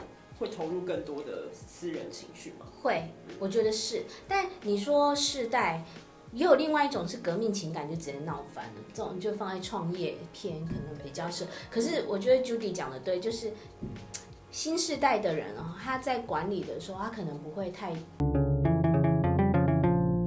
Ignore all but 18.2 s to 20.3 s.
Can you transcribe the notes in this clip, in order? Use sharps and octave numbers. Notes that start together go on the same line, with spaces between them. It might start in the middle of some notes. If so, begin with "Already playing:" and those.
Already playing: C#2 D3
C#3
F2 E3
E3
C#3
E3
F2 F3
G3
C#3 F3
E3
A#1 F3